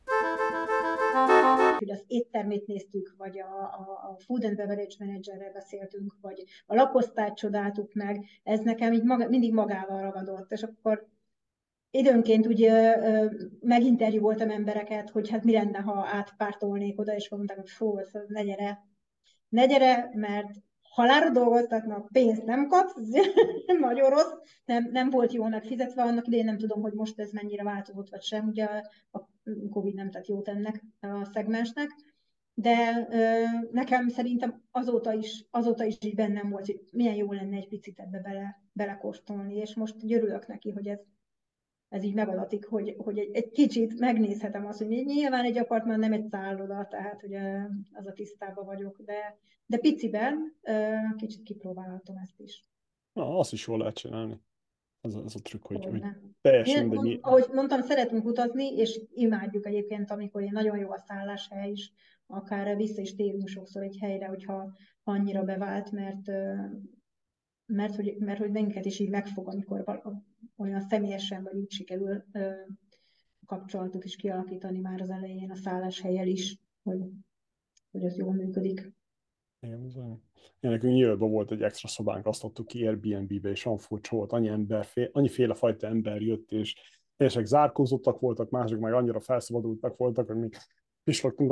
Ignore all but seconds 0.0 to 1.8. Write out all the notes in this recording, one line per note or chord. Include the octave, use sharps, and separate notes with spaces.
A4 C5
E4
A4 C5
E4
A4 C5
E4
A4 C5
C4
D#4 F#4 A4
C4
D#4 F#4 A4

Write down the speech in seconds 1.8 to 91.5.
hogy az éttermét néztük, vagy a, a, a food and beverage managerrel beszéltünk, vagy a lakosztályt csodáltuk meg, ez nekem így maga, mindig magával ragadott, és akkor időnként úgy meginterjú voltam embereket, hogy hát mi lenne, ha átpártolnék oda, és mondták, hogy fú, ne gyere, ne gyere, mert halára dolgoztatnak, pénzt nem kapsz, nagyon rossz, nem, nem volt jól megfizetve annak idején, nem tudom, hogy most ez mennyire változott, vagy sem, ugye a Covid nem tett jót ennek a szegmensnek, de ö, nekem szerintem azóta is, azóta is így bennem volt, hogy milyen jó lenne egy picit ebbe bele, belekóstolni, és most örülök neki, hogy ez, ez így megadatik, hogy, hogy egy, egy kicsit megnézhetem azt, hogy nyilván egy apartman nem egy szálloda, tehát hogy az a tisztában vagyok, de, de piciben kicsit kipróbálhatom ezt is. Na, azt is jól lehet csinálni. Ez a, ez a trükk, hogy, hogy teljesen mindegy. Mi... Ahogy mondtam, szeretünk utazni, és imádjuk egyébként, amikor egy nagyon jó a szálláshely is, akár vissza is térünk sokszor egy helyre, hogyha annyira bevált, mert mert hogy, mert hogy minket is így megfog, amikor olyan személyesen vagy úgy sikerül kapcsolatot is kialakítani már az elején a szálláshelyel is, hogy, hogy ez jól működik. Igen, bizony. Én nekünk nyíltban volt egy extra szobánk, azt adtuk ki Airbnb-be, és olyan furcsa volt, annyi ember, fél, annyi féle fajta ember jött, és egyesek zárkózottak voltak, mások meg annyira felszabadultak voltak, hogy mi pislogtunk